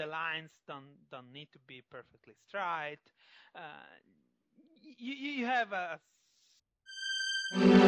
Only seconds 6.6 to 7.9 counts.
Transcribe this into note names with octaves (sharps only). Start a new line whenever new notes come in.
G6
F#3 G3 B3 G4 A4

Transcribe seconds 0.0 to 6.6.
lines don't don't need to be perfectly straight uh, you, you have a,